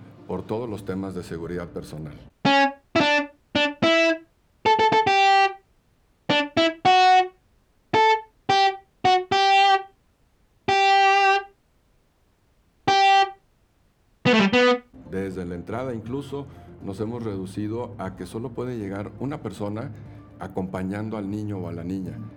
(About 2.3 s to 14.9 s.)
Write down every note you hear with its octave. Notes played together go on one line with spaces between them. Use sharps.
C#4
E4
D4
D4
E4
A4
A4
A4
G4
D4
E4
F#4
A4
G4
F#4
G4
G4
G4
B3
A3
G3
B3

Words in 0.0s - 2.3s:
por todos los temas de seguridad personal.